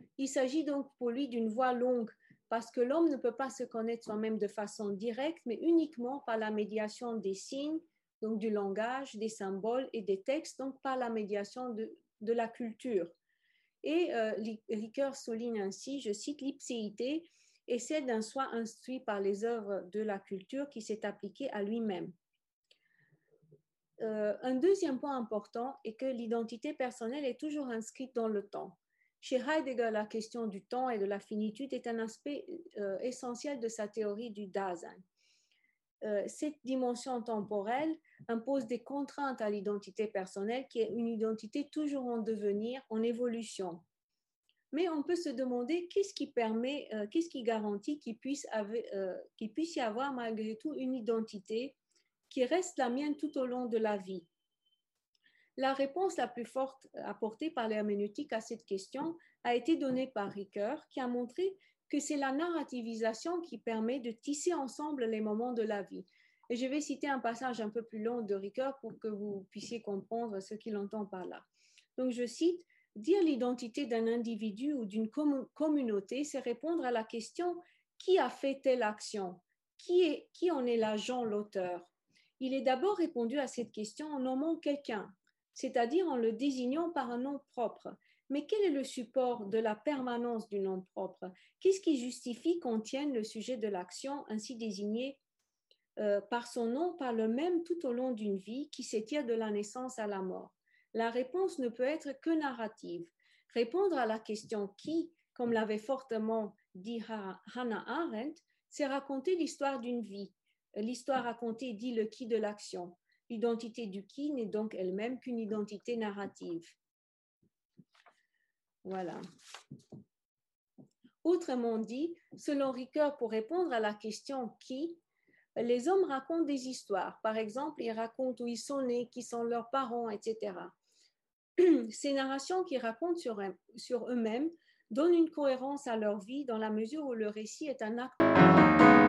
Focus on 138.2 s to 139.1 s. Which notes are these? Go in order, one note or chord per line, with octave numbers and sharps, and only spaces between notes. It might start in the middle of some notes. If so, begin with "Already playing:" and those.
Already playing: G#1 E4
F#2 C#3 E3
D#2 D#4
C#3 G#3 B3 D#4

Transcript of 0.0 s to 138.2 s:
Il s'agit donc pour lui d'une voie longue, parce que l'homme ne peut pas se connaître soi-même de façon directe, mais uniquement par la médiation des signes, donc du langage, des symboles et des textes, donc par la médiation de, la culture. Et euh, Ricoeur souligne ainsi, je cite, l'ipséité est celle d'un soi instruit par les œuvres de la culture qui s'est appliqué à lui-même. Euh, un deuxième point important est que l'identité personnelle est toujours inscrite dans le temps. Chez Heidegger, la question du temps et de la finitude est un aspect euh, essentiel de sa théorie du Dasein. Euh, cette dimension temporelle impose des contraintes à l'identité personnelle qui est une identité toujours en devenir, en évolution. Mais on peut se demander qu'est-ce qui permet, qu'est-ce qui garantit qu'il puisse, puisse y avoir malgré tout une identité qui reste la mienne tout au long de la vie? La réponse la plus forte apportée par l'herméneutique à cette question a été donnée par Ricoeur, qui a montré que c'est la narrativisation qui permet de tisser ensemble les moments de la vie. Et je vais citer un passage un peu plus long de Ricoeur pour que vous puissiez comprendre ce qu'il entend par là. Donc je cite, Dire l'identité d'un individu ou d'une communauté, c'est répondre à la question qui a fait telle action? Qui, en est l'agent, l'auteur? Il est d'abord répondu à cette question en nommant quelqu'un, c'est-à-dire en le désignant par un nom propre. Mais quel est le support de la permanence du nom propre? Qu'est-ce qui justifie qu'on tienne le sujet de l'action ainsi désigné euh, par son nom par le même tout au long d'une vie qui s'étire de la naissance à la mort? La réponse ne peut être que narrative. Répondre à la question qui, comme l'avait fortement dit Hannah Arendt, c'est raconter l'histoire d'une vie, L'histoire racontée dit le qui de l'action. L'identité du qui n'est donc elle-même qu'une identité narrative. Voilà. Autrement dit, selon Ricoeur, pour répondre à la question qui, les hommes racontent des histoires. Par exemple, ils racontent où ils sont nés, qui sont leurs parents, etc. Ces narrations qui racontent sur, sur eux-mêmes donnent une cohérence à leur vie dans la mesure où le récit est un acte